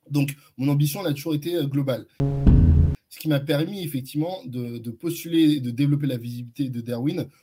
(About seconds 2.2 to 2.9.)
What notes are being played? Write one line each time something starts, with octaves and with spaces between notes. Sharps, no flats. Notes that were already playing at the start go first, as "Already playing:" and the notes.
Already playing: C#3
E2